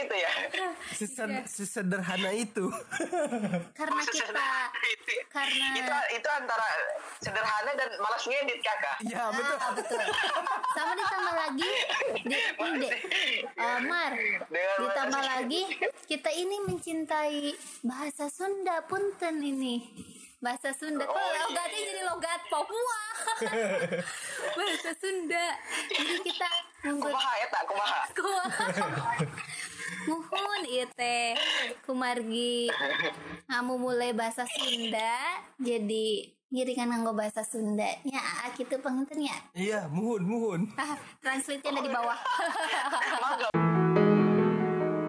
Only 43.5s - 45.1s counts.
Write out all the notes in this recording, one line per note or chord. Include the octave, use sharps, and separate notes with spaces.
E3 A3
F#4
G#3 D#4
B2
A3
F#4
D#4